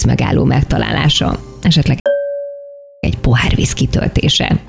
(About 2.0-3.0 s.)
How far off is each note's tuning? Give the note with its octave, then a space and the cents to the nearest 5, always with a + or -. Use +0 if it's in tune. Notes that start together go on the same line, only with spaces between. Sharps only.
C#5 +40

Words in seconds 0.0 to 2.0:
megálló megtalálása, esetleg